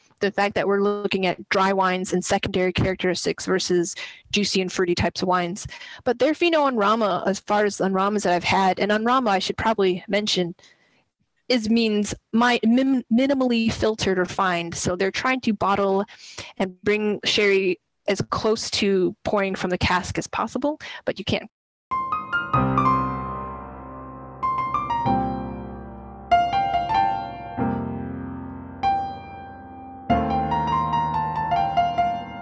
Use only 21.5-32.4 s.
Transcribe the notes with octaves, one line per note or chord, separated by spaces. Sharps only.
C6
D#6
F6
C2 C3 G3 C4 D#6
D6
C6
C6
C6
D6
A#5
C2 A#2 G3 C4 G5
F5
G5
F5
A5
G5
F2 C3 G3 A#3
G5
D#2 D#3 A3 C4 F5
G5
A#5
A#5
C6
A#5
A5
A5
F5
G5
F5
F5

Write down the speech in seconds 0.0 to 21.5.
the fact that we're looking at dry wines and secondary characteristics versus juicy and fruity types of wines. But their Fino en Rama, as far as en Ramas that I've had, and en Rama I should probably mention is means my min, minimally filtered or fined. So they're trying to bottle and bring sherry as close to pouring from the cask as possible, but you can't